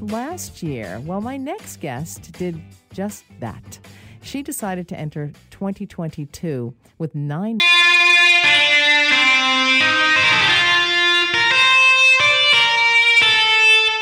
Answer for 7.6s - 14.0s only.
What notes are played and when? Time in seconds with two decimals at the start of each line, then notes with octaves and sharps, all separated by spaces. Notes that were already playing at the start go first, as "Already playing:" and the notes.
Already playing: F4
8.44 D4
9.12 C4
9.81 D#4
10.16 C5
10.24 A#4
10.33 A4
10.41 G4
10.49 F4
11.34 A#4
11.51 C5
12.20 D5
12.54 A#4
13.22 A4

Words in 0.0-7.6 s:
last year. Well, my next guest did just that. She decided to enter 2022 with nine